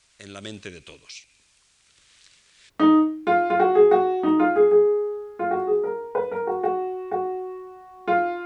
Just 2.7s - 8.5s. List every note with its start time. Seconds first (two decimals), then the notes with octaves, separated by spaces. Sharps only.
2.79 D#4
3.27 F4
3.50 F4
3.60 F#4
3.75 G#4
3.91 F#4
4.23 D#4
4.39 F4
4.56 G#4
4.71 G#4
5.39 F4
5.51 F#4
5.67 G#4
5.83 A#4
6.15 B4
6.31 A#4
6.47 F#4
6.63 F#4
7.11 F#4
8.08 F4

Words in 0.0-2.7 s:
en la mente de todos.